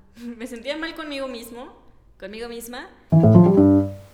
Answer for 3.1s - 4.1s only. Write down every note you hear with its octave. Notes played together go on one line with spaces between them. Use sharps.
E3
A2
F3
G3
G2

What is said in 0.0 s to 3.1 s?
Me sentía mal conmigo mismo, conmigo misma,